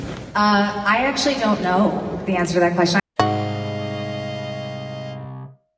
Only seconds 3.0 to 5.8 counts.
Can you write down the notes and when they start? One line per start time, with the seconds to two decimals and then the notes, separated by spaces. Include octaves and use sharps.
3.19 C2 G#2 F#4 D#5 F5